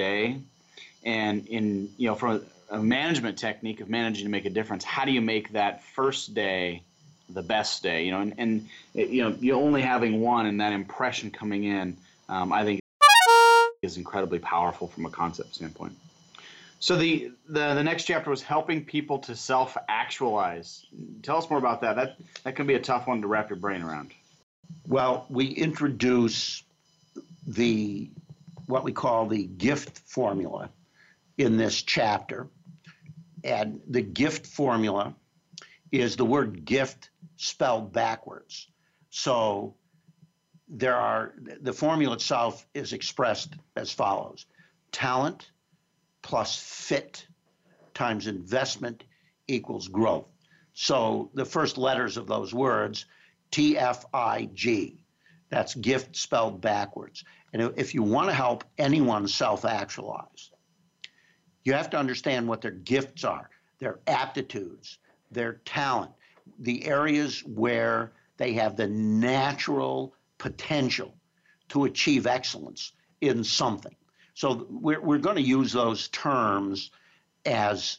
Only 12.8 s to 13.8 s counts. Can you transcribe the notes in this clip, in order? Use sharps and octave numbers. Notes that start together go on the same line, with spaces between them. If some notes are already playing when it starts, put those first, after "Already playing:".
D5
G#5
A#5
F#5
A#4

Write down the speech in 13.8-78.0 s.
is incredibly powerful from a concept standpoint. So the, the the next chapter was helping people to self actualize. Tell us more about that. That that can be a tough one to wrap your brain around. Well, we introduce the what we call the gift formula in this chapter. And the gift formula is the word gift spelled backwards. So there are the formula itself is expressed as follows talent plus fit times investment equals growth. So the first letters of those words, T F I G, that's gift spelled backwards. And if you want to help anyone self actualize, you have to understand what their gifts are, their aptitudes, their talent, the areas where they have the natural potential to achieve excellence in something. So we're, we're going to use those terms as